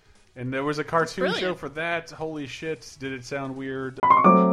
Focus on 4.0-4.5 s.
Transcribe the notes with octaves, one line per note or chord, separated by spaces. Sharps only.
B5
C6
C#6
F#3 A3 C4 D6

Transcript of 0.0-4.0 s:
And there was a cartoon show for that. Holy shit! Did it sound weird?